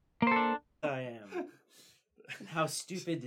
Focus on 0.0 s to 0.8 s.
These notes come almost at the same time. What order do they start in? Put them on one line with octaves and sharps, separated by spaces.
A#3 C5 A4 D4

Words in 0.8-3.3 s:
I am, how stupid